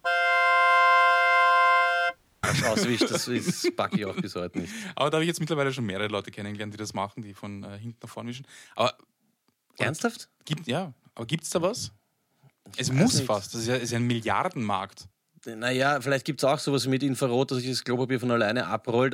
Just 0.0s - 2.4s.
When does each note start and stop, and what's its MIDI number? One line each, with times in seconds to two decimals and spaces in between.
0.05 2.09 72
0.05 2.09 77
0.05 2.09 84